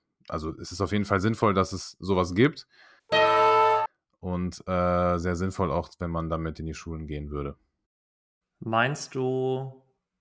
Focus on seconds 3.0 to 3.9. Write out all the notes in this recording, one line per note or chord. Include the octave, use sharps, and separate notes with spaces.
A2 A4 D#5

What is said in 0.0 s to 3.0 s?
also es ist auf jeden Fall sinnvoll, dass es sowas gibt